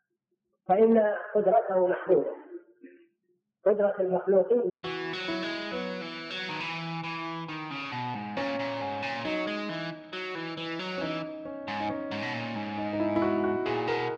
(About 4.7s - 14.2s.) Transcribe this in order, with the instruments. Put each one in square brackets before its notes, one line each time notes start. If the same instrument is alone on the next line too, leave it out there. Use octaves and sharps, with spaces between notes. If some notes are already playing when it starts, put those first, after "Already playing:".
[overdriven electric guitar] E3 [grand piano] F#4
[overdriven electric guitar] F#3
[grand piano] E4
[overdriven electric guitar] G#3
[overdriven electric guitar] F#3 [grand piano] B3
[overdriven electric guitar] E3
F#3
D#3
E3
E3
D#3
C#3
B2
G#2
[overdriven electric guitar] A#2 [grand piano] C#4
[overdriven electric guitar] A#2
G#2
A#2
[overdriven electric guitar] F#3 [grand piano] D#4
[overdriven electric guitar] G#3
E3
F#3
E3
E3
F#3
[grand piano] C#4
[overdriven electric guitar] E3 [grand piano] D#4
[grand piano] C#4
[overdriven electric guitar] G#2
[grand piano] D#4
C#4
[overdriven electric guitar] G#2
B2
A#2
G#2
[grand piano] D#4
D#4
E4
E4
F#4
F#4
[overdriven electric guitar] A#2 [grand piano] G#4
[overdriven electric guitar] B2 [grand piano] A#4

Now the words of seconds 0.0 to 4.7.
فإن قدرته محدودة. قدرة المخلوقين